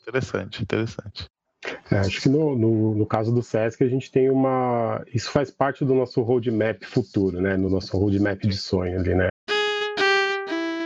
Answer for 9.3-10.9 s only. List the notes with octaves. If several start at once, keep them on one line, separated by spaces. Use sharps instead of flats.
G#4
G4
E4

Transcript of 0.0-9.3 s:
Interessante, interessante. É, acho que no, no, no, caso do SESC a gente tem uma. Isso faz parte do nosso roadmap futuro, né? No nosso roadmap de sonho ali, né?